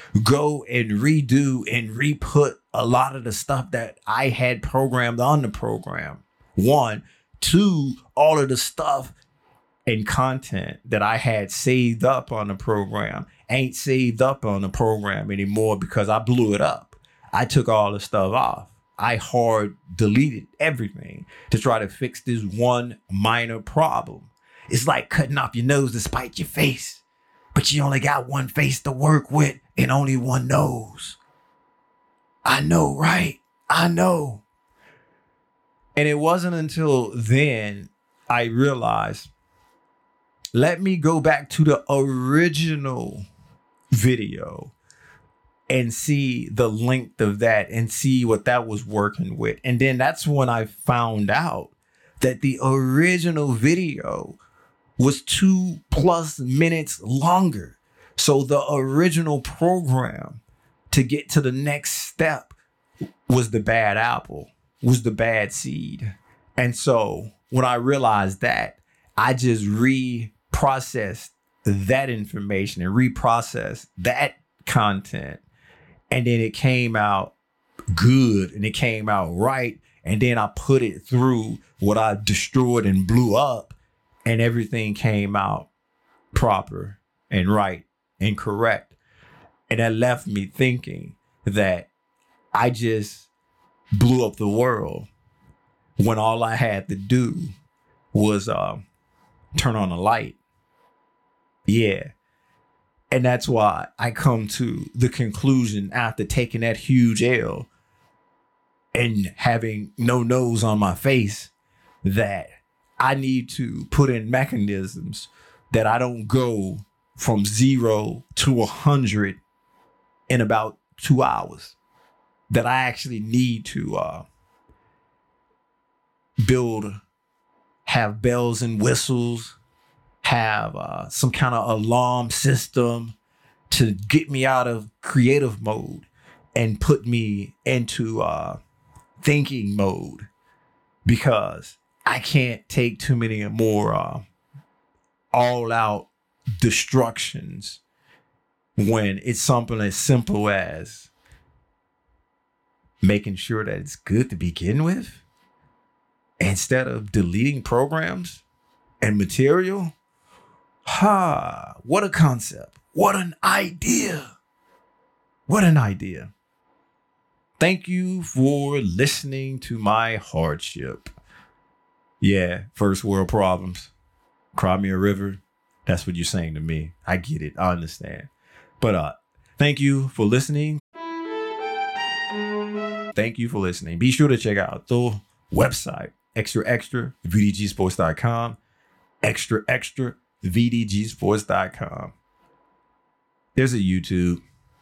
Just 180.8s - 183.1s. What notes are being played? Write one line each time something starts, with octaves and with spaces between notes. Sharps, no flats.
E4
A4
G5
A#5
G#3
E5